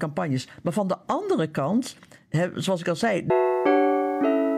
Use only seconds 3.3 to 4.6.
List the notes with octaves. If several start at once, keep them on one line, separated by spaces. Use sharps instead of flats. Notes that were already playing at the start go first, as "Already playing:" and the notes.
Already playing: F#4 B4 E5 A5
D4 G4 C#5 F#5
C#4 E4 A4 E5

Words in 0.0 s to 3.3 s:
campagnes. Maar van de andere kant, zoals ik al zei,